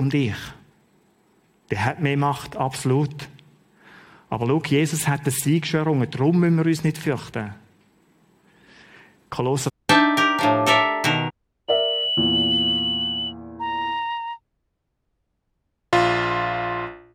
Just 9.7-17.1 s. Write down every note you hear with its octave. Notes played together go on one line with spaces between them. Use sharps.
D4 D#4 E5 G5 A5
G4 A#4
A2 F3 D4
A4 A#4 D5 E5
B2 D#3 A#4
A#4 D5 E5 F#7
E2 A#2
A#5
A#1 F4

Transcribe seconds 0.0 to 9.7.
und ich. Der hat mehr Macht, absolut. Aber schau, Jesus hat den Sieg schon darum müssen wir uns nicht fürchten. Kolosser